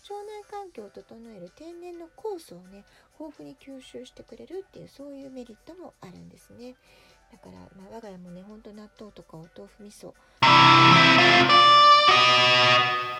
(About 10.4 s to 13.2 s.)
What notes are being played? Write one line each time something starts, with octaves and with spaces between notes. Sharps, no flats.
C3 E3
C4 E4
C3 F4
D5
F#4 D#5